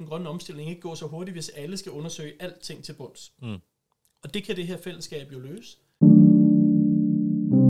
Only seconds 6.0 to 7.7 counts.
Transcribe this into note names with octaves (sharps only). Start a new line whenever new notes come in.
D#3 F#3 A3 D4
C3 G3 C4